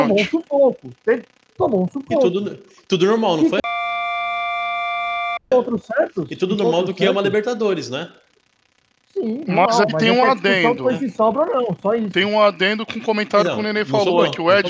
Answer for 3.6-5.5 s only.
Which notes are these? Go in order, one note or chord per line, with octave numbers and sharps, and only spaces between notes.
F5 D6